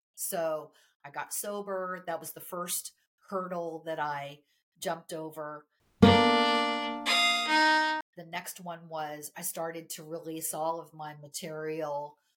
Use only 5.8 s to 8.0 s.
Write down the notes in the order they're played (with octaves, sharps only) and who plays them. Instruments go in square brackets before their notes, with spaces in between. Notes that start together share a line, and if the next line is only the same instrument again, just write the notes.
[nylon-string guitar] A#3 [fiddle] D4
[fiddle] F5 D#6
D#4